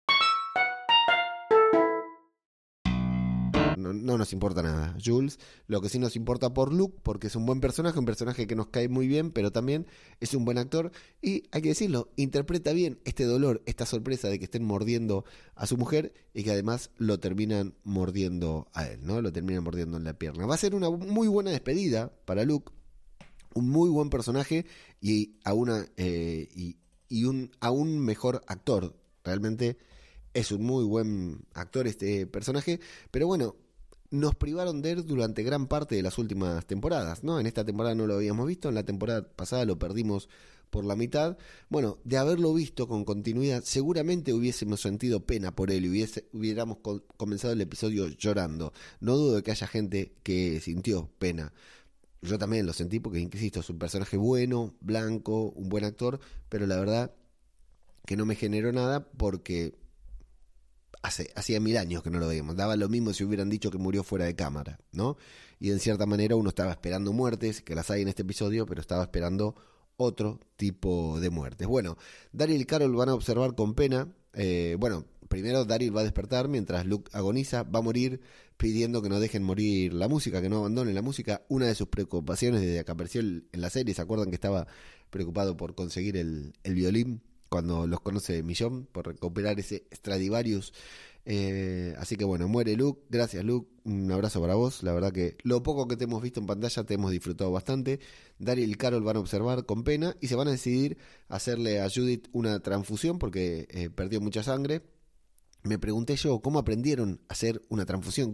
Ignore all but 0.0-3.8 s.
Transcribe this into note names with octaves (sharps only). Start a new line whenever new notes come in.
C#6
E6
F#5
A#5
F5
A4
E4
B1
A1 E2 D3 D#3 A3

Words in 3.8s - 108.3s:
No, nos importa nada. Jules, lo que sí nos importa por Luke, porque es un buen personaje, un personaje que nos cae muy bien, pero también es un buen actor. Y hay que decirlo, interpreta bien este dolor, esta sorpresa de que estén mordiendo a su mujer y que además lo terminan mordiendo a él, ¿no? Lo terminan mordiendo en la pierna. Va a ser una muy buena despedida para Luke. Un muy buen personaje y a una eh, y, y un aún mejor actor. Realmente es un muy buen actor este personaje. Pero bueno, nos privaron de él durante gran parte de las últimas temporadas, ¿no? En esta temporada no lo habíamos visto, en la temporada pasada lo perdimos por la mitad. Bueno, de haberlo visto con continuidad, seguramente hubiésemos sentido pena por él y hubiese, hubiéramos comenzado el episodio llorando. No dudo de que haya gente que sintió pena. Yo también lo sentí porque, insisto, es un personaje bueno, blanco, un buen actor, pero la verdad que no me generó nada porque hace, hacía mil años que no lo veíamos. Daba lo mismo si hubieran dicho que murió fuera de cámara, ¿no? Y en cierta manera uno estaba esperando muertes, que las hay en este episodio, pero estaba esperando otro tipo de muertes. Bueno, Daryl y Carol van a observar con pena. Eh, bueno, primero Daryl va a despertar mientras Luke agoniza, va a morir pidiendo que no dejen morir la música, que no abandonen la música. Una de sus preocupaciones desde que apareció en la serie, ¿se acuerdan que estaba preocupado por conseguir el, el violín? cuando los conoce Millón por recuperar ese Stradivarius. Eh, así que bueno, muere Luke. Gracias Luke. Un abrazo para vos. La verdad que lo poco que te hemos visto en pantalla te hemos disfrutado bastante. Daryl y Carol van a observar con pena y se van a decidir hacerle a Judith una transfusión porque eh, perdió mucha sangre me pregunté yo cómo aprendieron a hacer una transfusión.